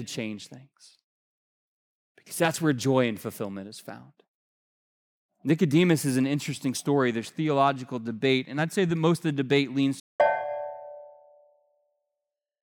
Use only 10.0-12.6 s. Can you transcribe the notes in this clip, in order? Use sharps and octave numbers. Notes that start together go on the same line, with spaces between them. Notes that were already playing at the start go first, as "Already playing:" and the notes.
C#5 D5 E5 F#5 A5